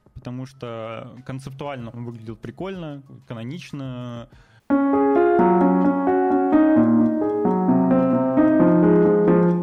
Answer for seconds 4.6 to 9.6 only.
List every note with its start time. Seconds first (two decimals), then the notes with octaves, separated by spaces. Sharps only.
4.70 C#4
4.93 G#4
5.16 F4
5.39 F#3
5.61 C#4
5.85 C#4
6.07 F#4
6.30 C#4
6.52 D#4
6.76 A#2
6.99 D#4
7.21 G#4
7.45 F#3
7.68 C3
7.91 C4
8.13 C3
8.37 D#4
8.60 F3
8.83 G#3
9.05 F3
9.28 F3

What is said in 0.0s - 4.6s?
потому что концептуально он выглядел прикольно, канонично,